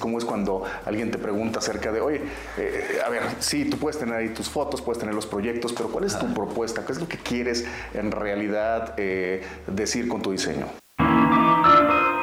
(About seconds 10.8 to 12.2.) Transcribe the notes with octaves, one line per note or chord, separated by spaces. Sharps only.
D#3 E3 A#3 C#4 E4
E3 D#4 E5 D6
D4 F4 D5 E6
A#4 C5 D#6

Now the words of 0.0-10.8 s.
¿Cómo es cuando alguien te pregunta acerca de, oye, eh, a ver, sí, tú puedes tener ahí tus fotos, puedes tener los proyectos, pero ¿cuál es tu propuesta? ¿Qué es lo que quieres en realidad eh, decir con tu diseño?